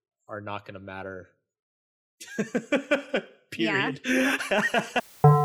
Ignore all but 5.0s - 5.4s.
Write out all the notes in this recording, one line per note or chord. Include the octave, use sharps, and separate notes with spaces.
D3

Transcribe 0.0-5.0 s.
are not going to matter. Period.